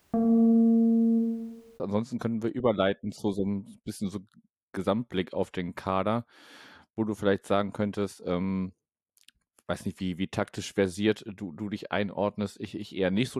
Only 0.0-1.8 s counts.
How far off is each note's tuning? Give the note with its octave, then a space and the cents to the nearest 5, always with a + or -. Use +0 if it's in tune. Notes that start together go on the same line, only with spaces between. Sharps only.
A#3 -35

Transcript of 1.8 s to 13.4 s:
Ansonsten können wir überleiten zu so ein bisschen so Gesamtblick auf den Kader, wo du vielleicht sagen könntest, ähm, weiß nicht, wie, wie taktisch versiert du, du dich einordnest. Ich, ich eher nicht so.